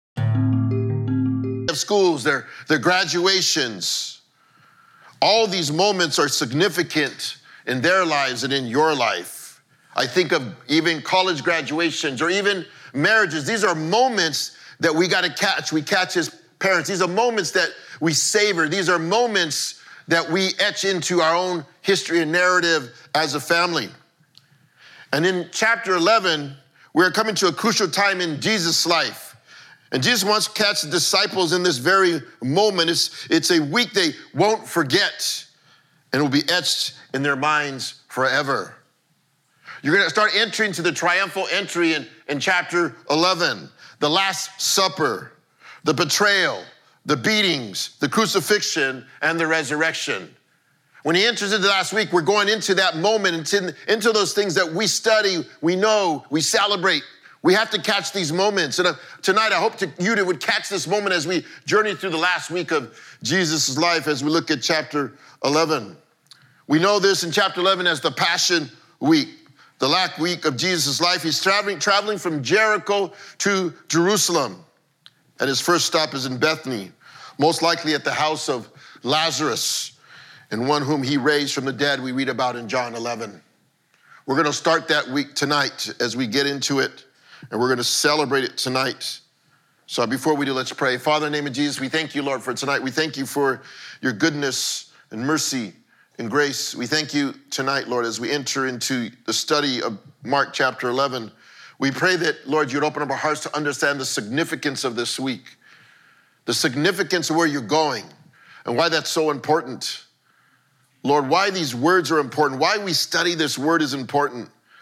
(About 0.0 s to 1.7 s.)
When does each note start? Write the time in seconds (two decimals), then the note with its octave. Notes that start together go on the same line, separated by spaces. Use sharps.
0.17 A2 D3
0.35 C4
0.53 A3
0.71 G4
0.90 D3
1.08 C4
1.26 A3
1.44 G4